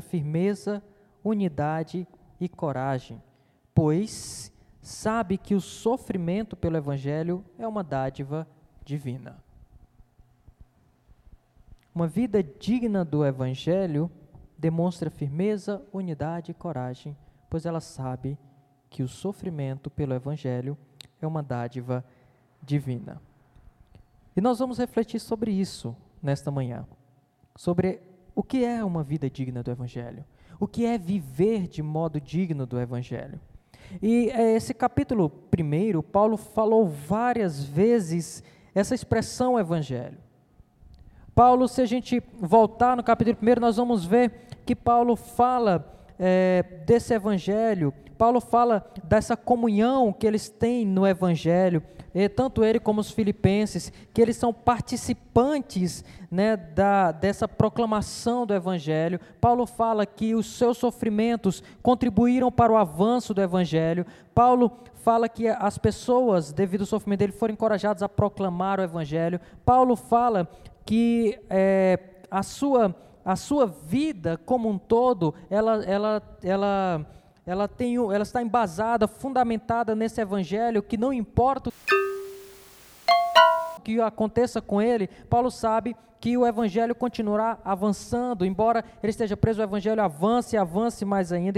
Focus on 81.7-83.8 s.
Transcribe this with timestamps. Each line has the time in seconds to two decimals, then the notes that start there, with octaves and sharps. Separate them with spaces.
81.88 G4 D#6 G6 A6 D#7
83.08 F5 C#6
83.36 E5 B5 C6 F6 F#6 B6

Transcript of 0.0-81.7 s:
firmeza, unidade e coragem, pois sabe que o sofrimento pelo Evangelho é uma dádiva divina. Uma vida digna do Evangelho demonstra firmeza, unidade e coragem, pois ela sabe que o sofrimento pelo Evangelho é uma dádiva divina. E nós vamos refletir sobre isso nesta manhã, sobre o que é uma vida digna do Evangelho, o que é viver de modo digno do Evangelho. E é, esse capítulo primeiro, Paulo falou várias vezes essa expressão Evangelho. Paulo, se a gente voltar no capítulo primeiro, nós vamos ver que Paulo fala é, desse evangelho. Paulo fala dessa comunhão que eles têm no evangelho, e tanto ele como os filipenses, que eles são participantes né, da, dessa proclamação do evangelho. Paulo fala que os seus sofrimentos contribuíram para o avanço do evangelho. Paulo fala que as pessoas, devido ao sofrimento dele, foram encorajadas a proclamar o evangelho. Paulo fala que é, a sua a sua vida como um todo, ela, ela, ela, ela, tem, ela está embasada, fundamentada nesse evangelho, que não importa